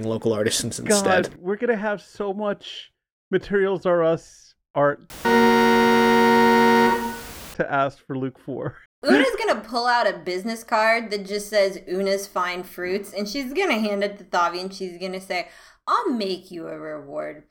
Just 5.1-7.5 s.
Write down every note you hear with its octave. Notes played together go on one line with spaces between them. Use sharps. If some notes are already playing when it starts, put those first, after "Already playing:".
A#3 F#4 A#4